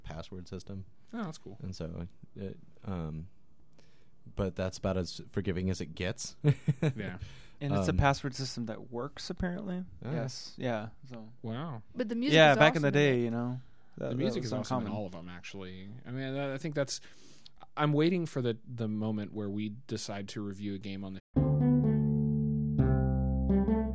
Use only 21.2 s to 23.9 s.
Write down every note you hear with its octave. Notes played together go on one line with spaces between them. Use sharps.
D2 D3 C4
B3
A3
C2 C3
G3
A3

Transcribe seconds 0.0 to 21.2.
password system, Oh, that's cool. and so, it, um, but that's about as forgiving as it gets. Yeah. And it's a Um, password system that works apparently. Oh. Yes. Yeah. So Wow. but the music. yeah, is back in the day, you know, that, the music is awesome in uncommon. all of them actually i mean i I think that's I'm waiting for the the moment where we decide to review a game on the